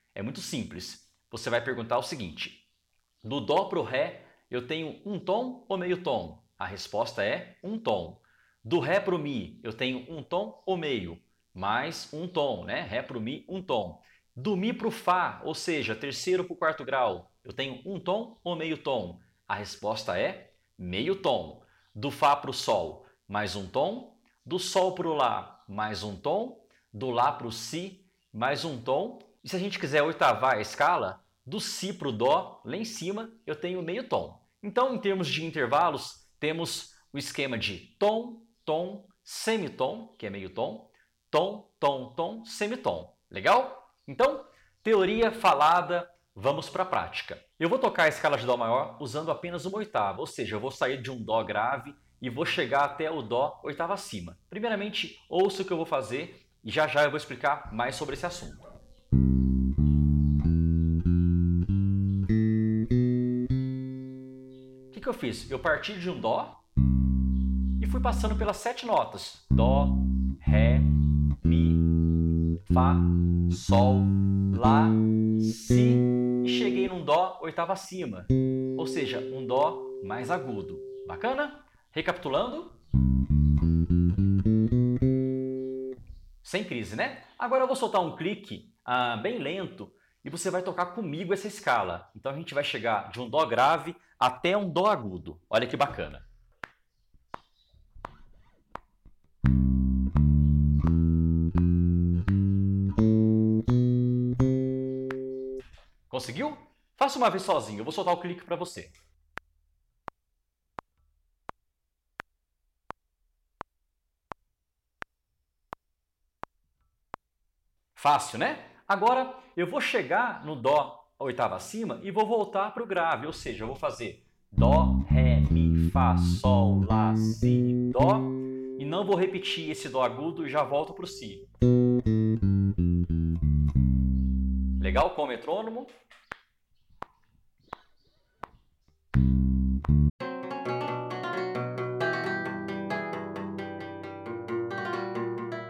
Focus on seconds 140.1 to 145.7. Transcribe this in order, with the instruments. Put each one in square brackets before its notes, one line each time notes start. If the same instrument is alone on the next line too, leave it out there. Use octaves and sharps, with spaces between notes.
[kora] F#3 C4
F#3
C#4
B2 C#4
D4
B2
F#3 F#4
F4
F#3 F#4
B2
B2
E3 G4
F#4
G2 G4
G2
G3
E3 G#4
G2
G2
G3
G3
G3
A#2
A#2
G3 G4
F#4
F4
G3 F#4
A#2
A#2
E4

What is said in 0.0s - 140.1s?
É muito simples. Você vai perguntar o seguinte: do Dó para o Ré, eu tenho um tom ou meio tom? A resposta é um tom. Do Ré para o Mi, eu tenho um tom ou meio? Mais um tom, né? Ré para o Mi, um tom. Do Mi para o Fá, ou seja, terceiro para o quarto grau, eu tenho um tom ou meio tom? A resposta é meio tom. Do Fá para o Sol, mais um tom. Do Sol para o Lá, mais um tom. Do Lá para o Si, mais um tom. E se a gente quiser oitavar a escala, do Si para o Dó, lá em cima, eu tenho meio tom. Então, em termos de intervalos, temos o esquema de tom, tom, semitom, que é meio tom, tom, tom, tom, semitom. Legal? Então, teoria falada, vamos para a prática. Eu vou tocar a escala de Dó maior usando apenas uma oitava, ou seja, eu vou sair de um Dó grave e vou chegar até o Dó oitava acima. Primeiramente, ouça o que eu vou fazer e já já eu vou explicar mais sobre esse assunto. O que, que eu fiz? Eu parti de um Dó e fui passando pelas sete notas: Dó, Ré, Mi, Fá, Sol, Lá, Si oitava acima, ou seja, um Dó mais agudo. Bacana? Recapitulando. Sem crise, né? Agora eu vou soltar um clique ah, bem lento e você vai tocar comigo essa escala. Então a gente vai chegar de um Dó grave até um Dó agudo. Olha que bacana. Conseguiu? Faça uma vez sozinho, eu vou soltar o clique para você. Fácil, né? Agora eu vou chegar no Dó oitava acima e vou voltar para o grave, ou seja, eu vou fazer Dó, Ré, Mi, Fá, Sol, Lá, Si, Dó e não vou repetir esse Dó agudo e já volto para o Si. Legal com o metrônomo?